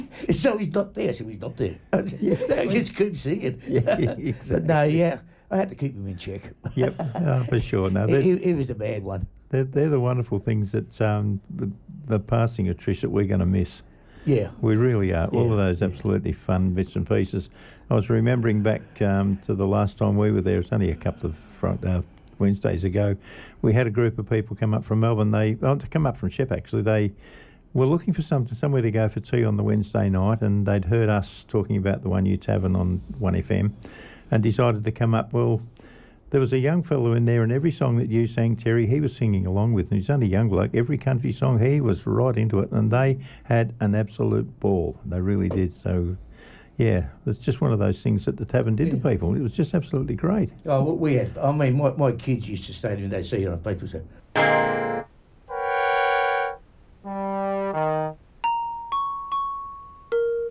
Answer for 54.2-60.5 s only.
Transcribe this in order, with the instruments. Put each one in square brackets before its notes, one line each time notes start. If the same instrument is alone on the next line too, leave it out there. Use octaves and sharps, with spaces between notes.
[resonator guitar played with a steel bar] A#2 D3 G#3 A#3 C4
[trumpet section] A#4 B4 C#5 F#5 G5
[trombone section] G3
D#3
[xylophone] A#5
C#6
C#6
A#4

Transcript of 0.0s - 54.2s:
so he's not there. I said, well, he's not there. exactly. just keep singing. Yeah, But exactly. no, yeah, I had to keep him in check. Yep, oh, for sure. No, he, he, was the bad one. they're, they're the wonderful things that um, the, the passing of Trish that we're going to miss. Yeah. We really are. All of Yeah, those yeah. absolutely fun bits and pieces. I was remembering back um, to the last time we were there. It's only a couple of front, uh, Wednesdays ago. We had a group of people come up from Melbourne. They oh, to come up from Shep actually. They were looking for something somewhere to go for tea on the Wednesday night, and they'd heard us talking about the Wunghnu Tavern on One FM, and decided to come up. Well. There was a young fellow in there, and every song that you sang, Terry, he was singing along with. And he's only a young bloke. Every country song, he was right into it, and they had an absolute ball. They really did. So, yeah, it's just one of those things that the tavern did to people. It was just absolutely great. Oh, we had. I mean, my, my kids used to stay to me. They see it on paper say,